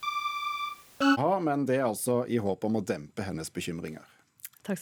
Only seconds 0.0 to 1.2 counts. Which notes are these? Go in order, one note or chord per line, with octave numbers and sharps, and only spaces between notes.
D6
C#4 E6 F#6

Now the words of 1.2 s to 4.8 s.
ha, men det er altså i håp om å dempe hennes bekymringer. Takk